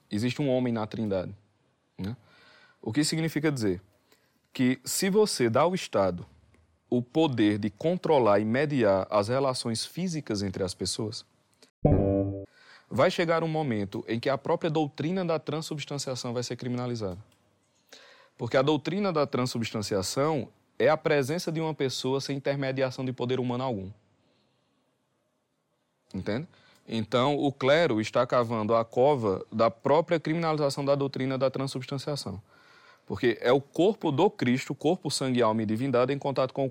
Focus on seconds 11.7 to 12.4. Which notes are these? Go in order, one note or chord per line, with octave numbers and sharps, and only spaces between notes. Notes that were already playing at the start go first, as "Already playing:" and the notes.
D3
F#2
G2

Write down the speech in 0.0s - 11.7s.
Existe um homem na Trindade. Né? O que significa dizer que se você dá ao Estado o poder de controlar e mediar as relações físicas entre as pessoas,